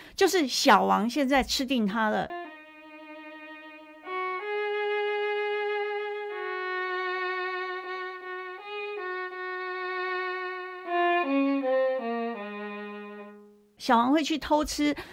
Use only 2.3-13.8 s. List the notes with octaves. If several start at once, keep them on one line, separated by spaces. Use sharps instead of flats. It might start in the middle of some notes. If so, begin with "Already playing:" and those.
Already playing: F4
D#4
F#4
G#4
F#4
F#4
F#4
G#4
F#4
F#4
F4
C#4
C4
A#3
G#3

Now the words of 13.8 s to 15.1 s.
小王会去偷吃